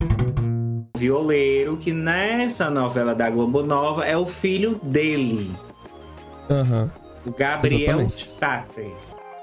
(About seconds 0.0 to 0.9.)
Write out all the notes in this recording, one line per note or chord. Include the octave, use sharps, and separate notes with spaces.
E3
A2
B2
D3
A#2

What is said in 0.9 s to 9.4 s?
violeiro, que nessa novela da Globo Nova é o filho dele. Aham. Uhum. O Gabriel Sater.